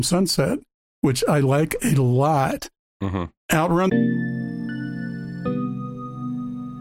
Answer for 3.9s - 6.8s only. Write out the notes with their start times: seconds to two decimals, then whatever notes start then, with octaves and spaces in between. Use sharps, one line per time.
3.91 C3 F3 A#3 D4 A6
4.69 F#6
5.45 C3 D#3 G3 B3 D#6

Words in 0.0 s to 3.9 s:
Sunset, which I like a lot. hmm Outrun